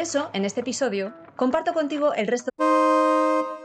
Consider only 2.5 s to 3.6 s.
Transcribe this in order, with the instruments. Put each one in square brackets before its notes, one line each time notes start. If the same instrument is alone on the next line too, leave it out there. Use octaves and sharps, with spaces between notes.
[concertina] D#4 C5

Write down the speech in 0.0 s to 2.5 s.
eso, en este episodio, comparto contigo el resto